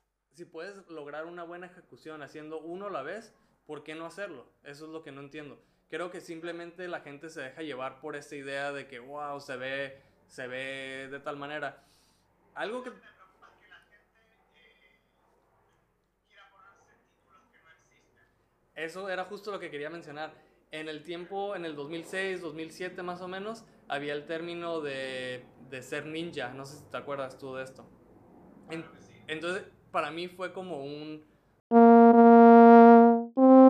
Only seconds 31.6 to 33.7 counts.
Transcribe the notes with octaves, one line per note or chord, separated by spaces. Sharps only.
A#3
A#3
C4